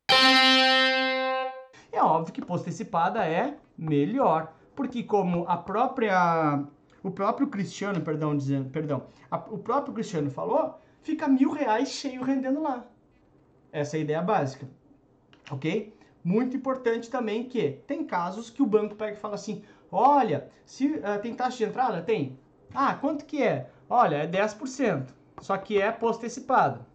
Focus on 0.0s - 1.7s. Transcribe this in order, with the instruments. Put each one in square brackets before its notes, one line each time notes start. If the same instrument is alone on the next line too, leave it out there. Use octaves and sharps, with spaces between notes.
[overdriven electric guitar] C5 G5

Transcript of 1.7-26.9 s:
É óbvio que postecipada é melhor, porque como a própria o próprio Cristiano, perdão, dizendo, perdão, a, o próprio Cristiano falou, fica mil reais cheio rendendo lá. Essa é a ideia básica, ok? Muito importante também que tem casos que o banco pega e fala assim: olha, se uh, tem taxa de entrada? Tem. Ah, quanto que é? Olha, é 10%. Só que é postecipado.